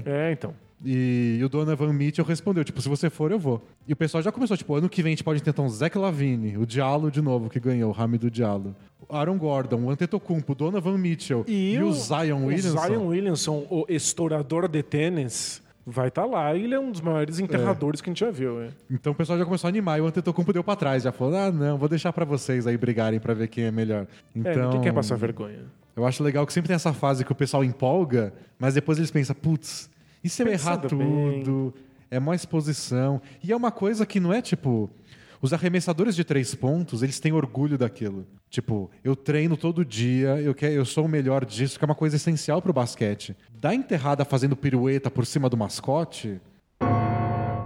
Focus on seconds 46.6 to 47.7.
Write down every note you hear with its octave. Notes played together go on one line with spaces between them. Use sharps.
F#1 A2 B3 C#6